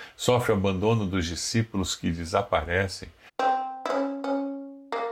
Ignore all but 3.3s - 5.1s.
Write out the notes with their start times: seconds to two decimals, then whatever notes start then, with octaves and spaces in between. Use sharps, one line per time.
3.39 C4
3.85 E4
3.90 C#4
4.24 C#4
4.92 A#3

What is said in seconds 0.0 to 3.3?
sofre abandono dos discípulos que desaparecem,